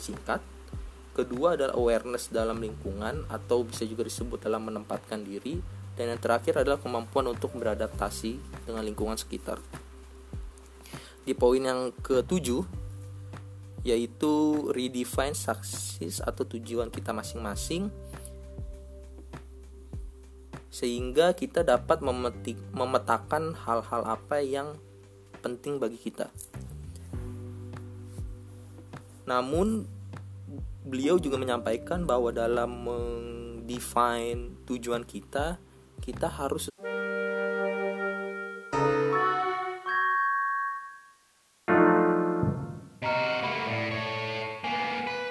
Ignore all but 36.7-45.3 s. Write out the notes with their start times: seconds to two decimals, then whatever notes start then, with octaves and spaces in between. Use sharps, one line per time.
36.83 G3 A#4
38.73 C#3 D#4 A4 B4
39.13 F#4 C#6 E6 A6
39.86 C#6 G6 G#6 A#6
41.68 F3 F#3 A3 D4 D#4 F4
43.02 C3 F#4 D#5 A#5 F6
43.43 A3 A#3 F#5 B5
43.67 A2 D5
43.91 A4 C#5
44.64 A#3 B3 G#5
45.07 B4